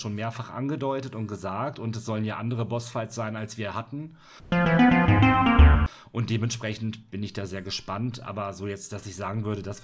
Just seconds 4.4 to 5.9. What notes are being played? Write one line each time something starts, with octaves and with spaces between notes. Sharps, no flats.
F3
E3
B3
F3
G#2
C4
A#3
D2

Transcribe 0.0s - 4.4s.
schon mehrfach angedeutet und gesagt. Und es sollen ja andere Bossfights sein, als wir hatten.